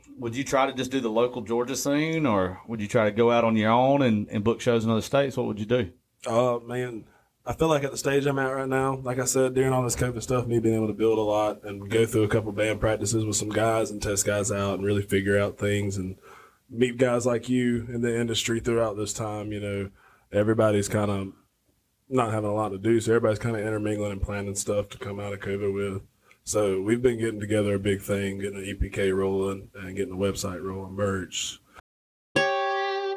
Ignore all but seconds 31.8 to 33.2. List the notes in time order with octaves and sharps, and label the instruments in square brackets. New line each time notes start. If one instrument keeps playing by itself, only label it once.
[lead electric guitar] G4 [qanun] C#5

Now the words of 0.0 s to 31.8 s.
would you try to just do the local Georgia scene, or would you try to go out on your own and, and book shows in other states? What would you do? Uh, man, I feel like at the stage I'm at right now, like I said, during all this COVID stuff, me being able to build a lot and go through a couple band practices with some guys and test guys out and really figure out things and meet guys like you in the industry throughout this time, you know, everybody's kind of not having a lot to do. So everybody's kind of intermingling and planning stuff to come out of COVID with. So we've been getting together a big thing, getting an EPK rolling and getting the website rolling, merch,